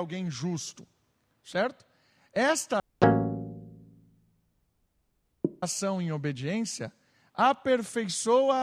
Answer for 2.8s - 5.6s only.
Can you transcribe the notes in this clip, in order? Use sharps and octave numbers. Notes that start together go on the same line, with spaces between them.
A1 F#3 A#3 C#4